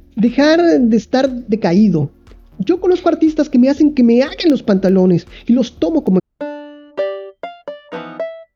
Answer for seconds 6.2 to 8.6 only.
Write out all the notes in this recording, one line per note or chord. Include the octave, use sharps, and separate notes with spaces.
D4
G4 D5
F5
D5
E3 F3 A3 B3 D#4
E5